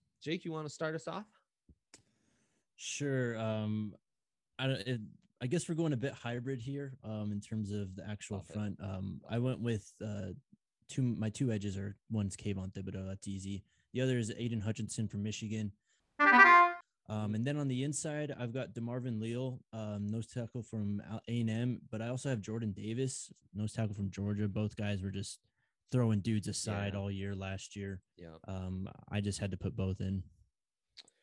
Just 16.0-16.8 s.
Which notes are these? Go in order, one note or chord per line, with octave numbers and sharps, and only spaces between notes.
D4
G4
B3
G4
F4